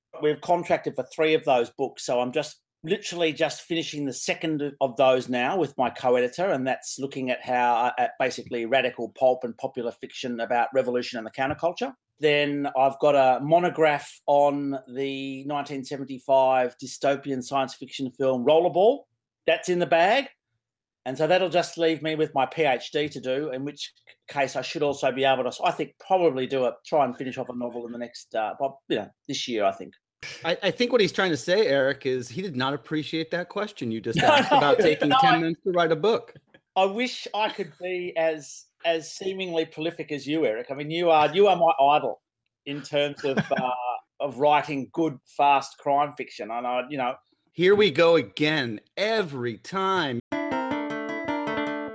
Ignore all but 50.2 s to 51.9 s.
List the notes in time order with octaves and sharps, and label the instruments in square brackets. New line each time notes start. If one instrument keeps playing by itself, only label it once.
[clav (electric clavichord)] D4 [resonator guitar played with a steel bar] E4
[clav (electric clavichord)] C4 [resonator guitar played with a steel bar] A#4
[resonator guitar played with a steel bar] A3 [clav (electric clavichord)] D4
[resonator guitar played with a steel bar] A3
E4
[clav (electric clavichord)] D4 [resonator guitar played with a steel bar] A#4
[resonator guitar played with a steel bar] A3
[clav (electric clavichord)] D4
[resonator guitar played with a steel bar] A3